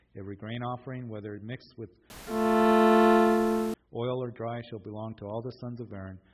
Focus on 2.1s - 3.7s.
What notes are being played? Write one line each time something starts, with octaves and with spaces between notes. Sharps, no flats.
A3 F4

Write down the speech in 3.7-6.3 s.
oil or dry, shall belong to all the sons of Aaron